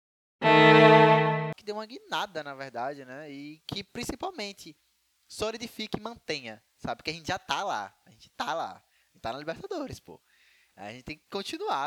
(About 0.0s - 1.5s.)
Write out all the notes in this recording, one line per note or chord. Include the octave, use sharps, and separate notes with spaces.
D#3 A3